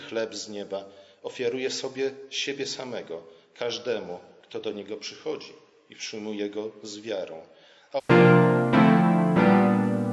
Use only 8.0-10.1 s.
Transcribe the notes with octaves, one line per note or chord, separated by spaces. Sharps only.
C3 F3 A#3 D4 F4
D3 F3 A3 C4 E4
A#2 G3 B3 D4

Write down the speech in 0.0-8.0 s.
chleb z nieba, ofiaruje sobie siebie samego każdemu, kto do niego przychodzi i przyjmuje go z wiarą. A